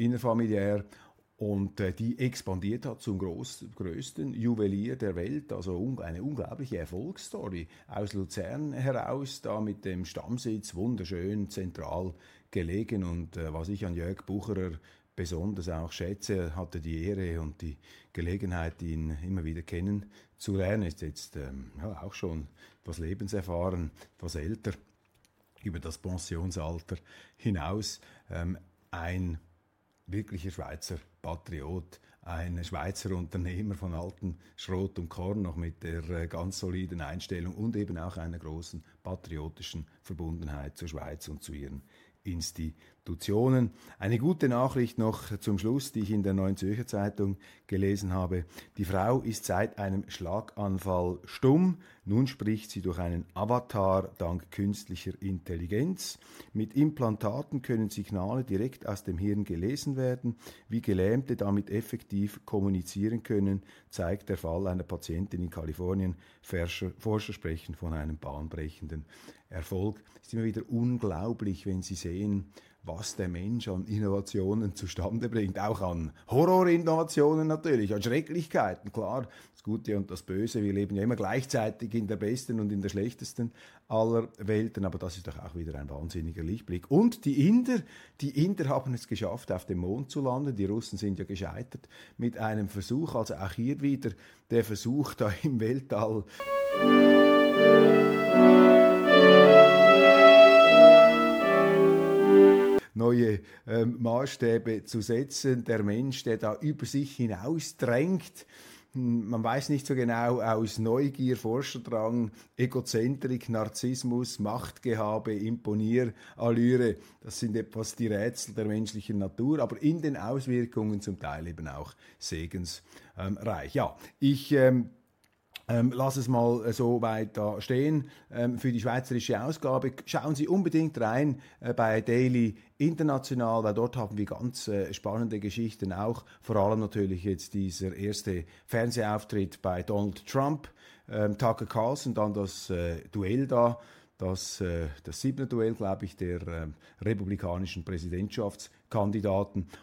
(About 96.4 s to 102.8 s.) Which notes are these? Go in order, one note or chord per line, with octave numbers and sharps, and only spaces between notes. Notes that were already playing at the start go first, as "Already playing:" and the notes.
Already playing: C#5
D3 G3 B3 D4 D5
D3 G3 A#3 D5
E5
F#3 B3 D4
D3 F#3 C#4 D5
E5
G3 C#4
E3 A#3 D4
E3 G3 C#4 D5
G4
G3 B3 D4